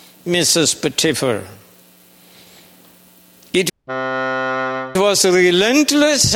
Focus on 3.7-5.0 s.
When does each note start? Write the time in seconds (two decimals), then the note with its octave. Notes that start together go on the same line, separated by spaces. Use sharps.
3.89 C3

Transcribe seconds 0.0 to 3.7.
Mrs. Potiphar. It